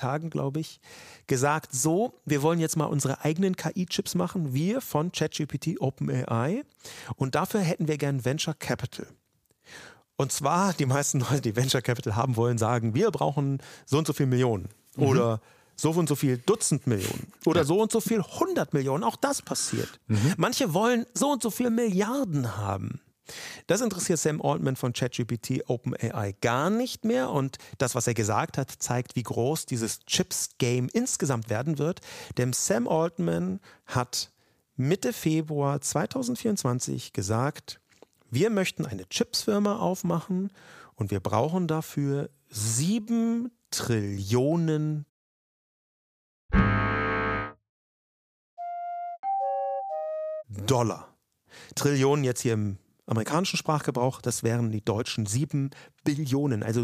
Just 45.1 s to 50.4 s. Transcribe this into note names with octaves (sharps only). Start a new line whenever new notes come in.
G#1 D2 G3 A3 D#5
F5
G5
C#5
D#5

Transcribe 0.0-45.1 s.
Tagen glaube ich, gesagt, so, wir wollen jetzt mal unsere eigenen KI-Chips machen, wir von ChatGPT OpenAI und dafür hätten wir gern Venture Capital. Und zwar, die meisten Leute, die Venture Capital haben wollen, sagen, wir brauchen so und so viel Millionen mhm. So und so viel Dutzend Millionen oder so und so viel hundert Millionen. Auch das passiert. Mhm. Manche wollen so und so viel Milliarden haben. Das interessiert Sam Altman von ChatGPT OpenAI gar nicht mehr und das, was er gesagt hat, zeigt, wie groß dieses Chips-Game insgesamt werden wird. Denn Sam Altman hat Mitte Februar 2024 gesagt, wir möchten eine Chips-Firma aufmachen und wir brauchen dafür sieben Trillionen